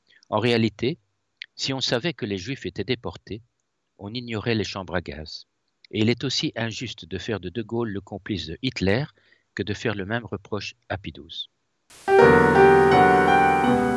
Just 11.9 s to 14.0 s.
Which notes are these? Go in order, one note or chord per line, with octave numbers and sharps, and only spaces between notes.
G4
E2 D3 F#3 A#3 A#4
G4
E2 D3 F#3 A#3 F#5
G5
C#2 B2 G3 B3 F#5